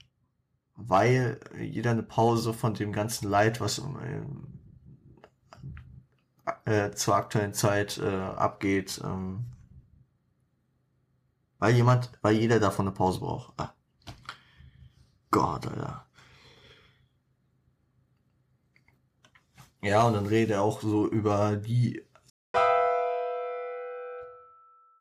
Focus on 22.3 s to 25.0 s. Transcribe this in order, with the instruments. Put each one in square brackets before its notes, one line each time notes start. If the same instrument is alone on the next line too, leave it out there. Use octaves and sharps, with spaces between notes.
[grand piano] B4 E5 F5 G5 D#6 E6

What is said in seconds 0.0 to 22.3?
weil jeder eine Pause von dem ganzen Leid, was äh, äh, zur aktuellen Zeit äh, abgeht, ähm, weil jemand, weil jeder davon eine Pause braucht. Ah. Gott, Alter. Ja, und dann redet er auch so über die,